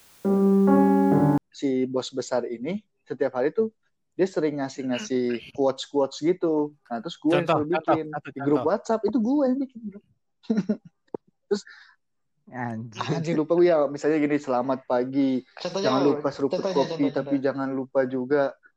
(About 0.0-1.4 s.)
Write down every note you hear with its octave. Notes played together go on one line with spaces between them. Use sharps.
G3
C#4
D3